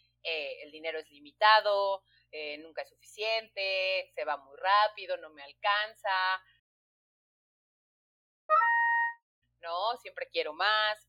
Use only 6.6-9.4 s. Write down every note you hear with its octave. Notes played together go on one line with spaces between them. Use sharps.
D#5
E6
A#5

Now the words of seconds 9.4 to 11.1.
¿no? Siempre quiero más.